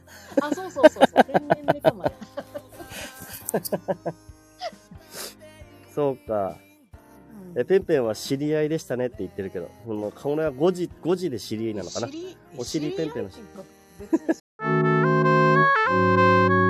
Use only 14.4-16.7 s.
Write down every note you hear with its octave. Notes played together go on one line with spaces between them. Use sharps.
D#3 A3 C#4 F#4 A4
A4
C5
C5
C#5
A4
G#2 F#3 C#4 F#4 C5
C5
C#5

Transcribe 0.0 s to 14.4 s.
マあそうそうそうそう天然ネカマや、そうか。うんえ、ペンペンは知り合いでしたねって言ってるけど、その、これは5時、5時で知り合いなのかな？お尻ペンペンの知り